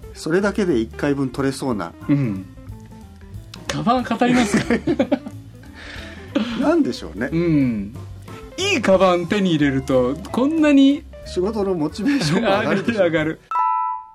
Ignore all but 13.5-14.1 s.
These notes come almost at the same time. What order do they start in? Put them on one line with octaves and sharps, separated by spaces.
E6 B5 A5